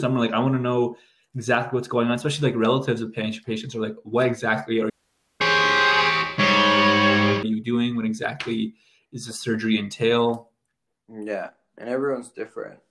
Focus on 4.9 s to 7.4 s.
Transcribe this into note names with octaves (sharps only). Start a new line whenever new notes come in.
G4 G#4 C5 C#5
G#2 G3 C#5